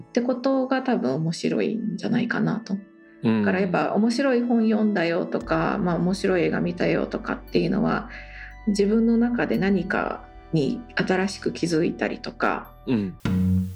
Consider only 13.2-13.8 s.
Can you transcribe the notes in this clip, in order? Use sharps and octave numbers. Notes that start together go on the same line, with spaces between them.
F#2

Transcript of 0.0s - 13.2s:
ってことが多分面白いんじゃないかなと。うん。だからやっぱ面白い本読んだよとか、まあ面白い映画見たよとかっていうのは自分の中で何かに新しく気づいたりとか、うん。